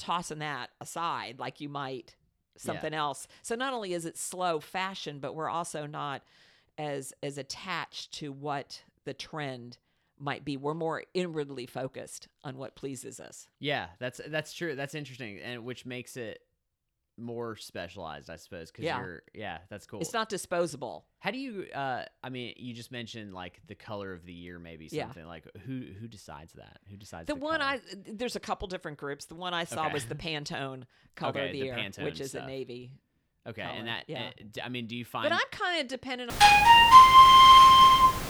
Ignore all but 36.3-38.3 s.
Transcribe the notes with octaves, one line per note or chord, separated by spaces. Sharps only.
G#5
A#5
C6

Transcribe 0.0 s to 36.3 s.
tossing that aside like you might something else. So not only is it slow fashion, but we're also not as as attached to what the trend might be. We're more inwardly focused on what pleases us. Yeah, that's that's true. That's interesting, and which makes it more specialized, I suppose. Because Yeah. you're, yeah, that's cool. It's not disposable. How do you? uh I mean, you just mentioned like the color of the year, maybe Yeah. something like who who decides that? Who decides The, one color? I there's a couple different groups. The one I saw Okay. was the Pantone color Okay, of the the year, Pantone which is stuff. a navy. okay, color, and that yeah. d- I mean, do you find? But I'm kind of dependent